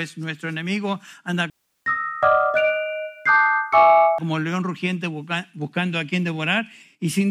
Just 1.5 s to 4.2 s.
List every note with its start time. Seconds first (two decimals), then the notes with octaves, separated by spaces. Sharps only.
1.86 D#6 E6 A#6
2.22 D5 D#5 F#5 D6 D#6 F6
2.54 D#5 F#6 D7 F7
3.26 A5 D6 D#6 F#6 G6 C7
3.72 E5 G#5 C#6 D6 E6 C#7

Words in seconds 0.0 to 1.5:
es nuestro enemigo, anda